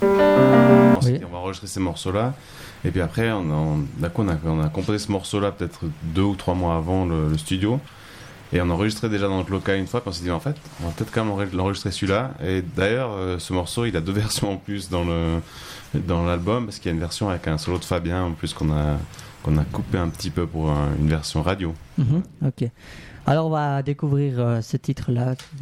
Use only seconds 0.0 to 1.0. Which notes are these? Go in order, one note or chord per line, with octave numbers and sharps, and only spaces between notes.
G3
D4
C3
A#3
G3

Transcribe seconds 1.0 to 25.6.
On s'est Oui. dit on va enregistrer ces morceaux-là. Et puis après, on, a, on a composé ce morceau-là peut-être deux ou trois mois avant le, le studio. Et on a enregistré déjà dans notre local une fois. Puis on s'est dit en fait, on va peut-être quand même enre- l'enregistrer celui-là. Et d'ailleurs, euh, ce morceau, il a deux versions en plus dans le dans l'album parce qu'il y a une version avec un solo de Fabien en plus qu'on a qu'on a coupé un petit peu pour un- une version radio. Mhm, Ok. Alors on va découvrir euh, ce titre-là,